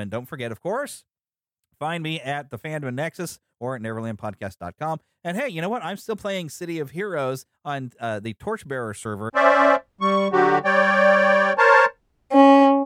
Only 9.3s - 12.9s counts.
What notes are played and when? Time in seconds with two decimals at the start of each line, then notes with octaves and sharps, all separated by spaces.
9.35 C#4 C5 D5 E5
10.01 G3 C#6
10.32 D3 F#3 F#4 G4
10.65 G3 C#5 D5 G5
11.58 A#4 C5 C#5 A5
12.33 C#4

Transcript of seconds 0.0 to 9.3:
And don't forget, of course, find me at the Fandom Nexus or at NeverlandPodcast.com. And hey, you know what? I'm still playing City of Heroes on uh, the Torchbearer server.